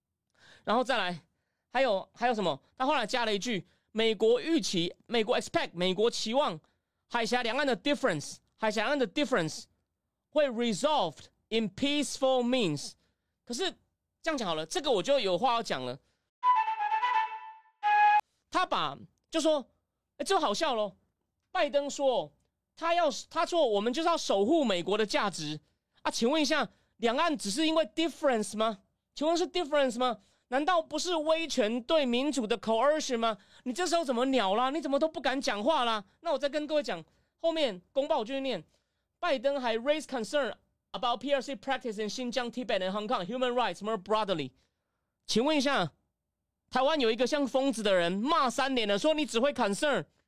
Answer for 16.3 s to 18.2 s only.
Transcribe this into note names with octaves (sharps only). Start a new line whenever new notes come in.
B5
A5
A5
G#5
A5
B5
A5
G#5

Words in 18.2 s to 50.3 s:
他把就说，哎，这好笑喽。拜登说他要他说我们就是要守护美国的价值啊。请问一下，两岸只是因为 difference 吗？请问是 difference 吗？难道不是威权对民主的 coercion 吗？你这时候怎么鸟啦？你怎么都不敢讲话啦？那我再跟各位讲，后面公报就念，拜登还 raise concern about PRC practice in Xinjiang, Tibet and Hong Kong human rights more broadly。请问一下。台湾有一个像疯子的人骂三年了，说你只会 concern，，